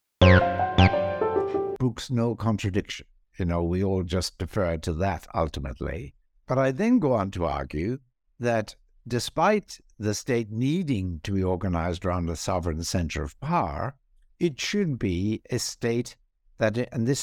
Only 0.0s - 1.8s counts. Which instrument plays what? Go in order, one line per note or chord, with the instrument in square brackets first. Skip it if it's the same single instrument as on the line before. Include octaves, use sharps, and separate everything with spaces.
[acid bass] F#2 [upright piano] C5
[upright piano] F5
F#5
[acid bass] F#2 [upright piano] G5
[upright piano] D5
A4
G4
G4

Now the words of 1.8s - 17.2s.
brooks no contradiction. You know, we all just defer to that ultimately. But I then go on to argue that despite the state needing to be organized around a sovereign center of power, it should be a state that, and this